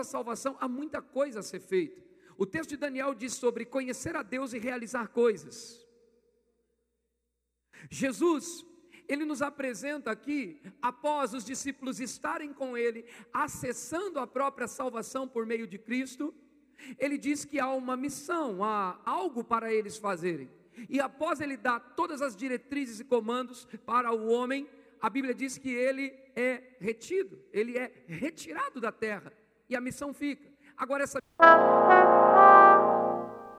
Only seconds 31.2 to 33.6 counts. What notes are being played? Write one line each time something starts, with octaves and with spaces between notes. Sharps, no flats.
A#2 F3 G#3 C4 E4
F#4
G4